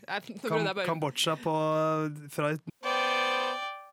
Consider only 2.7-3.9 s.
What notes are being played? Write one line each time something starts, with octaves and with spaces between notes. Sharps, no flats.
B3 C5 D5 G5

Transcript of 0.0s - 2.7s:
Nei, Kam bare. Kambodsja på, fra